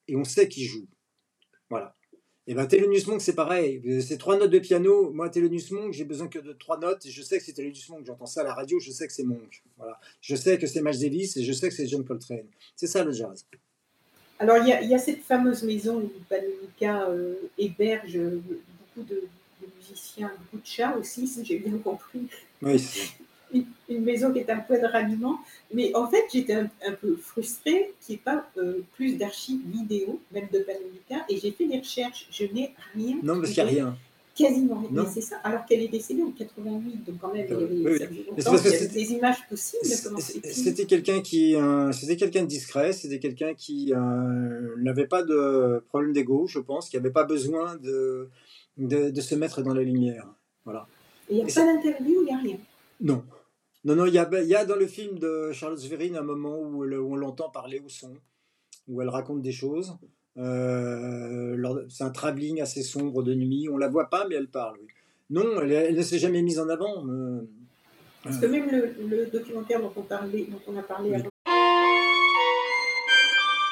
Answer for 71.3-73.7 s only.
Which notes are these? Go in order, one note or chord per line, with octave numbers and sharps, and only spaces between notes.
F4 A#4
C#6
B4 A#5
C7
G6 D7
D6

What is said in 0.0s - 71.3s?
et on sait qui joue. Voilà. Et ben Thelonious Monk c'est pareil, c'est trois notes de piano. Moi Thelonious Monk j'ai besoin que de trois notes et je sais que c'est Thelonious Monk. J'entends ça à la radio, je sais que c'est Monk. Voilà. Je sais que c'est Miles Davis et je sais que c'est John Coltrane. C'est ça le jazz. Alors, il y, a, il y a cette fameuse maison où Panonica euh, héberge euh, beaucoup de, de musiciens, beaucoup de chats aussi, si j'ai bien compris. Oui. Une, une maison qui est un peu de ralliement. Mais en fait, j'étais un, un peu frustrée qu'il n'y ait pas euh, plus d'archives vidéo, même de Panonica. Et j'ai fait des recherches. Je n'ai rien. Non parce qu'il n'y a rien. Quasiment rien. C'est ça. Alors qu'elle est décédée en 88. Donc, quand même, il y avait, Oui, oui. longtemps y des images possibles. C'était quelqu'un qui, euh, c'était quelqu'un de discret, c'était quelqu'un qui euh, n'avait pas de problème d'ego, je pense, qui n'avait pas besoin de, de, de se mettre dans la lumière. Voilà. Il n'y a Et pas d'interview, il n'y a rien. Non. Non, non, il y a, il y a dans le film de Charles Zverine un moment où, le- où on l'entend parler au son, où elle raconte des choses. Euh, c'est un travelling assez sombre de nuit. On la voit pas, mais elle parle. oui. Non, elle, elle ne s'est jamais mise en avant. euh, Parce que même le, le documentaire dont on, parlait, dont on a parlé Oui, avant